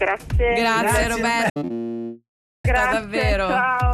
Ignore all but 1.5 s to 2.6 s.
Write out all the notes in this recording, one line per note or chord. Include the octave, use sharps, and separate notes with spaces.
D3
F2
A#2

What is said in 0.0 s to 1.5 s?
Grazie. Grazie, Roberta,